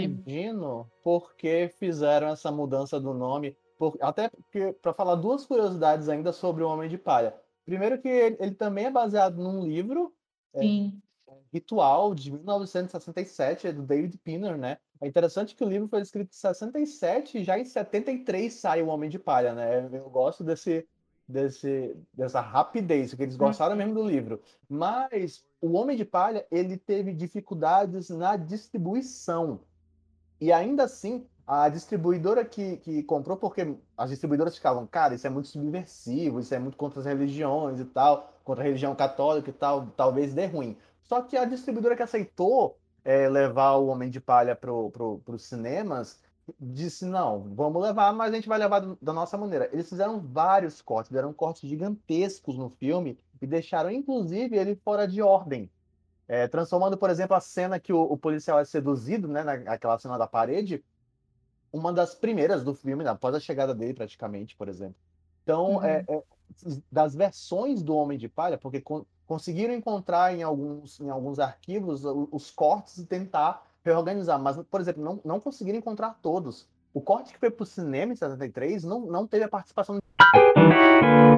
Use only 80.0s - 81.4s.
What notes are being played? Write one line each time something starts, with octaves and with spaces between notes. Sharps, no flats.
B5 F6 G6
G4 G#4 B4 G5 G#5
D#3 E3 G3 D4
D#4 E4 F#4 G4 C#5
D3 A#3 F4 B4 G#5